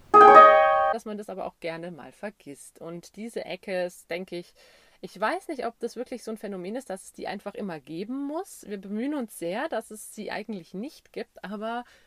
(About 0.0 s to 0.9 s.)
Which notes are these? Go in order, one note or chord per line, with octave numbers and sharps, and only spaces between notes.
G#4
G5
C#5
D#5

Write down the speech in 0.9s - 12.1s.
dass man das aber auch gerne mal vergisst. Und diese Ecke ist, denke ich, ich weiß nicht, ob das wirklich so ein Phänomen ist, dass es die einfach immer geben muss. Wir bemühen uns sehr, dass es sie eigentlich nicht gibt, aber